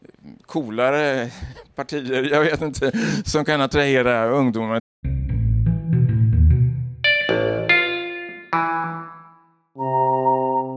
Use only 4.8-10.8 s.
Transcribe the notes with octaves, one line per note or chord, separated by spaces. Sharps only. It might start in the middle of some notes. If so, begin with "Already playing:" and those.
C2
A1
E3
B2
A2
D#2
B2
D5
A1
F4
E3
C3 A#5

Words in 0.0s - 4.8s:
coolare partier, jag vet inte, som kan attrahera ungdomar.